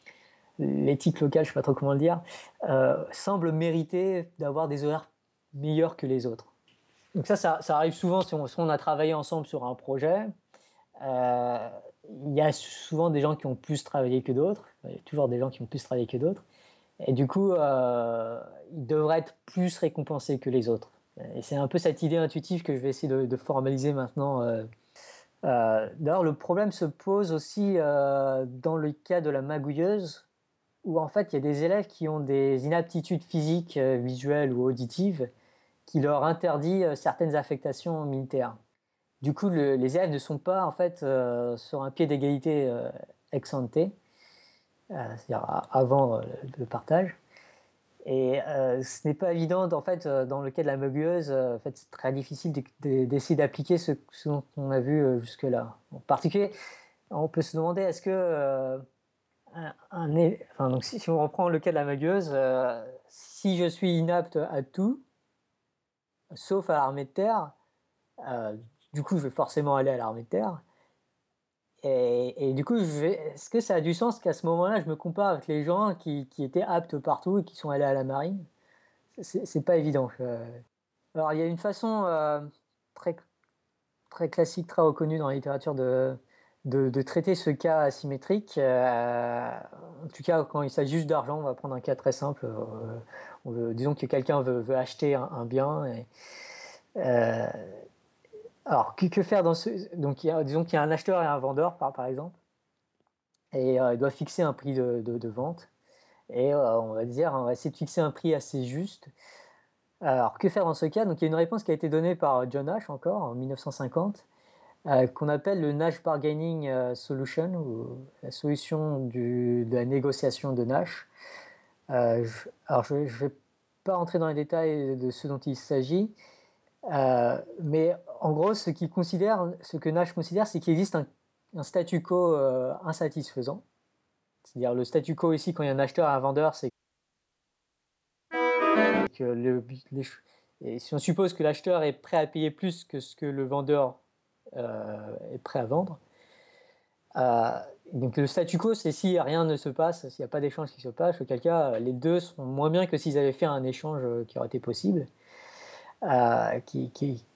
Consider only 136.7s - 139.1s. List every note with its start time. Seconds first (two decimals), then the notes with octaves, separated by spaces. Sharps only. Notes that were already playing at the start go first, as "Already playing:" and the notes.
138.32 B3 E4
138.60 D#4 E4 G4 G#4 D#5
138.74 G2 A3
138.92 C2 C#3 G3 D4 G4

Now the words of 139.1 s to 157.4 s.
que si on suppose que l'acheteur est prêt à payer plus que ce que le vendeur euh, est prêt à vendre, euh, donc le statu quo, c'est si rien ne se passe, s'il n'y a pas d'échange qui se passe, auquel cas les deux sont moins bien que s'ils avaient fait un échange qui aurait été possible. Euh,